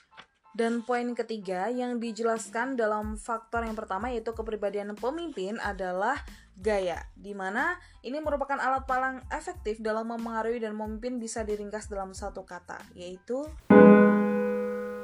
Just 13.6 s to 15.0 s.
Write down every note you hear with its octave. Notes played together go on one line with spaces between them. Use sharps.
G#3 B4